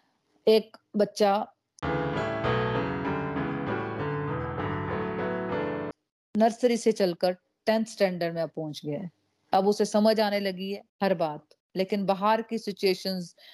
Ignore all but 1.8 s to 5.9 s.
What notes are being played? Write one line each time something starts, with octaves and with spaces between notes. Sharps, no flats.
D2 C#3 E3
A2 G3 C#4 E4
B1 B2 F#3 A3
E2 C#3 F#3
F#2 D3 G3
C#2 C#3 E3 B3
A2 G3 C#4 F#4
G1 F#2 D3
E1 E2 B2
A1 G2 D3 F#3
A1 G2 F#3 A3
A2 F#3 B3 E4
F#2 C#3 E3 A3 D4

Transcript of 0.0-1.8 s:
एक बच्चा